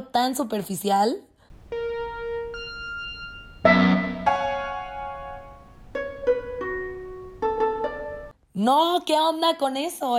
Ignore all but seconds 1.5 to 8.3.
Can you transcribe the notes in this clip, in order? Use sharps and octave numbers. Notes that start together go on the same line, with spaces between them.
A#4
F6
F#2 B3 E5
C#5 F5 F#5 G#5
C#5
B4
F#4
A4
A4
D5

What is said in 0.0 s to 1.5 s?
tan superficial.